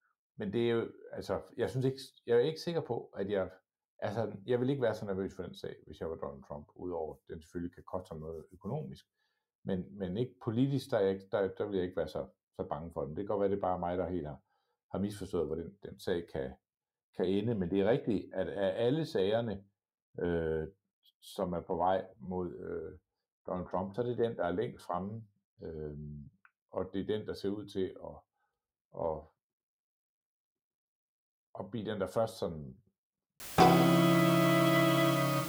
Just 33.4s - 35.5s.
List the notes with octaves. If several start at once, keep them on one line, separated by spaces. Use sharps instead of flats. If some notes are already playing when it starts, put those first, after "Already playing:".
C#3 F3 C4 D#4 E4 F#4 B4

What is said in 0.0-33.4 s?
men det er jo, altså, jeg synes ikke, jeg er ikke sikker på, at jeg, altså, jeg vil ikke være så nervøs for den sag, hvis jeg var Donald Trump, udover at den selvfølgelig kan koste noget økonomisk. Men, men ikke politisk, der, er ikke, der, der vil jeg ikke være så, så bange for den. Det kan godt være, det er bare mig, der helt har, har misforstået, hvor den, den sag kan, kan ende, men det er rigtigt, at af alle sagerne, øh, som er på vej mod øh, Donald Trump, så er det den, der er længst fremme, øh, og det er den, der ser ud til at, at, at blive den, der først sådan